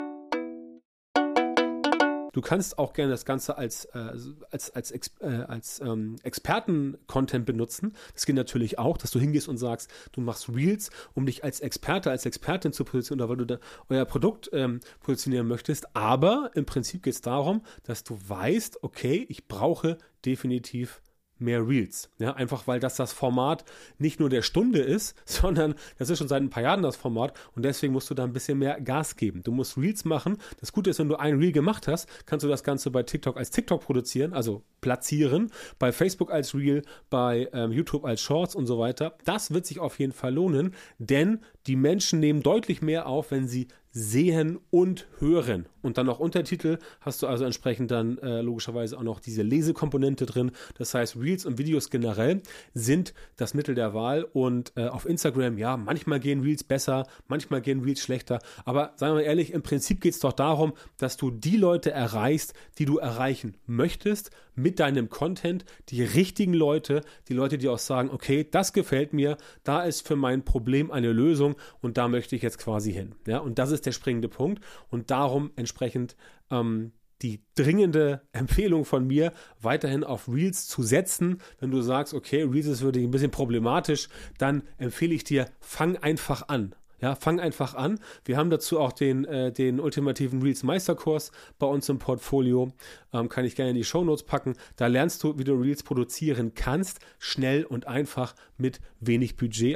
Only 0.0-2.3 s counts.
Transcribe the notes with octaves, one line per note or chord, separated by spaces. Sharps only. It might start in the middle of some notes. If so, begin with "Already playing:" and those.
Already playing: D4 F#4
B3 E4
D4 F#4
B3 E4
B3 E4
D4
E4
D4 F#4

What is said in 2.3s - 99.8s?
Du kannst auch gerne das Ganze als, äh, als, als, äh, als ähm, Experten-Content benutzen. Das geht natürlich auch, dass du hingehst und sagst, du machst Reels, um dich als Experte, als Expertin zu positionieren oder weil du da euer Produkt ähm, positionieren möchtest. Aber im Prinzip geht es darum, dass du weißt, okay, ich brauche definitiv mehr Reels. Ja, einfach weil das das Format nicht nur der Stunde ist, sondern das ist schon seit ein paar Jahren das Format und deswegen musst du da ein bisschen mehr Gas geben. Du musst Reels machen. Das Gute ist, wenn du ein Reel gemacht hast, kannst du das Ganze bei TikTok als TikTok produzieren, also platzieren, bei Facebook als Reel, bei ähm, YouTube als Shorts und so weiter. Das wird sich auf jeden Fall lohnen, denn die Menschen nehmen deutlich mehr auf, wenn sie sehen und hören. Und dann noch Untertitel hast du also entsprechend dann äh, logischerweise auch noch diese Lesekomponente drin. Das heißt, Reels und Videos generell sind das Mittel der Wahl. Und äh, auf Instagram, ja, manchmal gehen Reels besser, manchmal gehen Reels schlechter. Aber sagen wir mal ehrlich, im Prinzip geht es doch darum, dass du die Leute erreichst, die du erreichen möchtest mit deinem Content. Die richtigen Leute, die Leute, die auch sagen, okay, das gefällt mir, da ist für mein Problem eine Lösung und da möchte ich jetzt quasi hin. Ja, und das ist der springende Punkt. Und darum entsprechend ähm, die dringende Empfehlung von mir, weiterhin auf Reels zu setzen. Wenn du sagst, okay, Reels ist wirklich ein bisschen problematisch, dann empfehle ich dir, fang einfach an. Ja, fang einfach an. Wir haben dazu auch den, äh, den ultimativen Reels Meisterkurs bei uns im Portfolio. Ähm, kann ich gerne in die Show Notes packen. Da lernst du, wie du Reels produzieren kannst. Schnell und einfach mit wenig Budget.